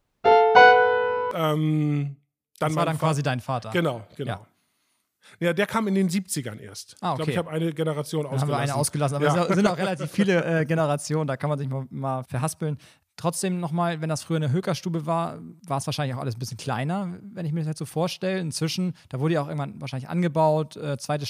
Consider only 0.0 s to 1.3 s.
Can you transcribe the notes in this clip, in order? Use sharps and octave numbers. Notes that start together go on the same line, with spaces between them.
A4 F5
B4 F#5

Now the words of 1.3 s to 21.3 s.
ähm, dann das war dann quasi dein Vater. Genau, genau. Ja. Ja, der kam in den 70ern erst. Ah, okay. Ich glaube, ich habe eine Generation ausgelassen. Haben wir eine ausgelassen, aber ja. es sind auch relativ viele äh, Generationen, da kann man sich mal, mal verhaspeln. Trotzdem nochmal, wenn das früher eine Hökerstube war, war es wahrscheinlich auch alles ein bisschen kleiner, wenn ich mir das jetzt so vorstelle. Inzwischen, da wurde ja auch irgendwann wahrscheinlich angebaut, äh, zweites